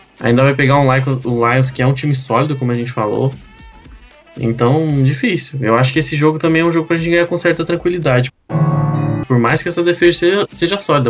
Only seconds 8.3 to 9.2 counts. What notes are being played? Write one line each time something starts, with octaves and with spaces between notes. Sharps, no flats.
A#1 D3 E3 C5 C#5
A1
D4 A#6 B6 D#7